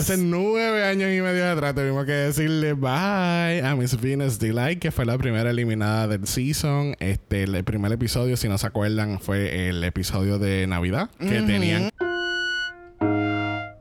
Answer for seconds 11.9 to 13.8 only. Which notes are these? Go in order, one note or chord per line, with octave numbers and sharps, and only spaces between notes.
F4 F#6
G#2 F5